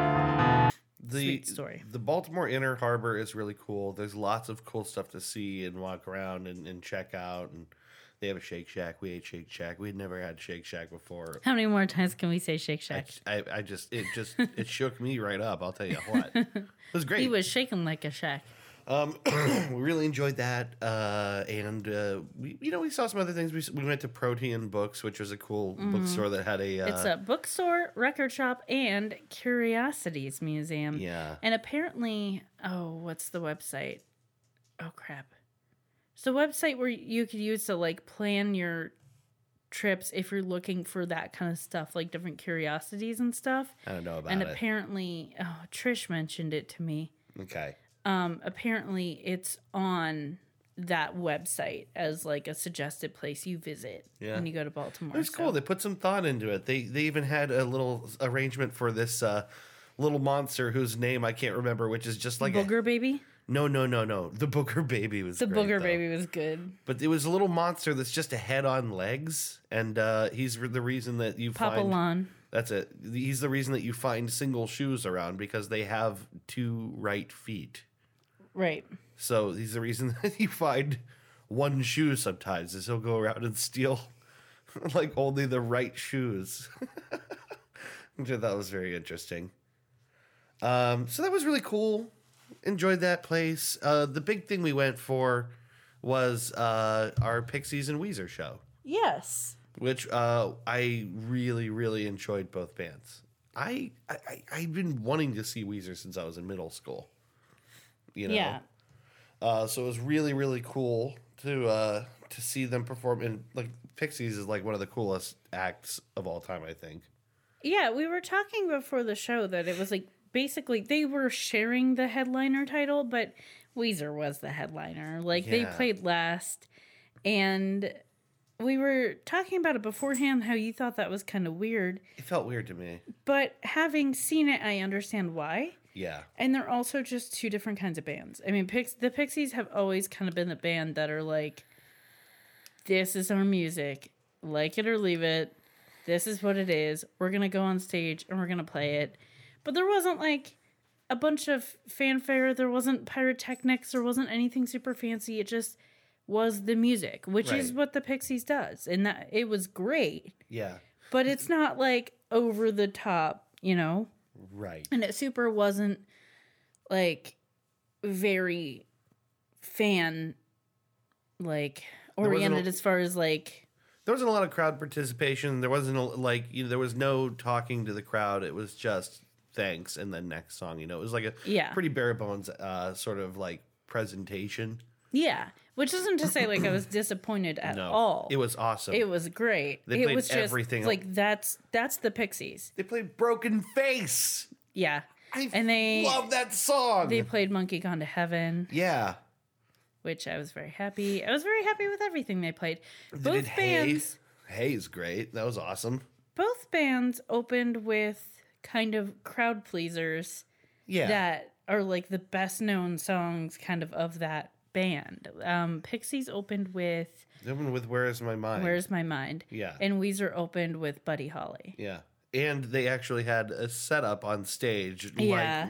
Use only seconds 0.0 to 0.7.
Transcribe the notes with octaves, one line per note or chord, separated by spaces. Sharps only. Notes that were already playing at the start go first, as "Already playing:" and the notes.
Already playing: D2 F4
E2
B2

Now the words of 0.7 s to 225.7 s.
the Sweet story. The Baltimore Inner Harbor is really cool. There's lots of cool stuff to see and walk around and, and check out. And they have a Shake Shack. We ate Shake Shack. We'd never had Shake Shack before. How many more times can we say Shake Shack? I, I just it just it shook me right up. I'll tell you what. It was great. He was shaking like a shack. we really enjoyed that, uh, and uh, we you know we saw some other things. We, we went to Protean Books, which was a cool bookstore that had a uh. It's a bookstore, record shop, and curiosities museum. yeah And apparently, oh, what's the website? Oh crap. It's a website where you could use to like plan your trips if you're looking for that kind of stuff, like different curiosities and stuff. I don't know about and it. apparently, oh, Trish mentioned it to me. okay, Um, apparently, it's on that website as like a suggested place you visit Yeah. when you go to Baltimore. it was cool. They put some thought into it. They they even had a little arrangement for this uh, little monster whose name I can't remember, which is just like a, Booger baby. No no no no. The Booger Baby was The great, Booger though. baby was good. But it was a little monster that's just a head on legs, and uh, he's the reason that you Papa find Lon. That's it. He's the reason that you find single shoes around because they have two right feet. Right. So he's the reason that you find one shoe sometimes is he'll go around and steal like only the right shoes. Which I thought was very interesting. Um, so that was really cool. Enjoyed that place. Uh, the big thing we went for was uh, our Pixies and Weezer show Yes. which uh, I really, really enjoyed both bands. I, I, I- I've been wanting to see Weezer since I was in middle school. You know, Yeah. Uh, so it was really, really cool to uh, to see them perform. And like Pixies is like one of the coolest acts of all time. I think. Yeah, we were talking before the show that it was like basically they were sharing the headliner title, but Weezer was the headliner. Like they played last, and we were talking about it beforehand how you thought that was kind of weird, It felt weird to me. but having seen it, I understand why. Yeah. And they're also just two different kinds of bands. I mean, Pix- the Pixies have always kind of been the band that are like, this is our music, like it or leave it. This is what it is. We're gonna go on stage and we're gonna play it. But there wasn't like a bunch of fanfare. There wasn't pyrotechnics. There wasn't anything super fancy. It just was the music, which is what the Pixies does, and that it was great. Yeah. But it's not like over the top, you know Right. and it super wasn't like very fan like oriented a- as far as like There wasn't a lot of crowd participation. There wasn't a, like you know there was no talking to the crowd. It was just thanks and then next song. You know, it was like a Yeah. pretty bare bones uh, sort of like presentation. yeah which isn't to say like i was disappointed at No, all it was awesome. it was great They it played was just everything. like that's that's the pixies they played Broken Face. yeah I and they love that song. they played monkey gone to heaven yeah, which i was very happy i was very happy with everything they played they both bands Hey. Hey's great. That was awesome. both bands opened with kind of crowd pleasers Yeah, that are like the best known songs kind of of that band. Um, Pixies opened with The one with Where Is My Mind? Where's My Mind? Yeah. And Weezer opened with Buddy Holly. yeah. And they actually had a setup on stage Yeah.